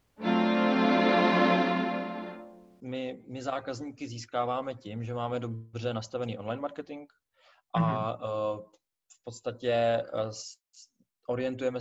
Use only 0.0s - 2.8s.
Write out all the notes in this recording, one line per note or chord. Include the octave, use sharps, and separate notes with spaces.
F#3 A3 C4 D4 F4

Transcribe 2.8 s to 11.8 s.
my, my zákazníky získáváme tím, že máme dobře nastavený online marketing, a mm-hmm. v podstatě e, orientujeme